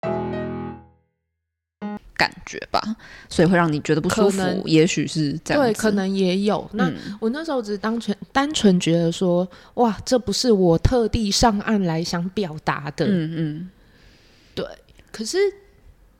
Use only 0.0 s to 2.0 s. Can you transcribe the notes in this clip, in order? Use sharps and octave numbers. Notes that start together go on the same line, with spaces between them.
E2 B2 G#3 E5
D#5
G#3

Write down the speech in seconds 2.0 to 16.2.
感觉吧，所以会让你觉得不舒服。也许是这样，对，可能也有。那、嗯、我那时候只是单纯单纯觉得说，哇，这不是我特地上岸来想表达的。嗯嗯，对。可是，